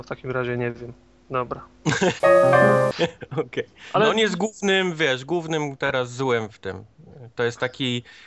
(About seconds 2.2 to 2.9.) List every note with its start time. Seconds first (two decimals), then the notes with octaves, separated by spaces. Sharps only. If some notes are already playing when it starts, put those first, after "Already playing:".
2.23 F3 C#5 D#5
2.43 C3
2.53 C5 D5
2.62 G#3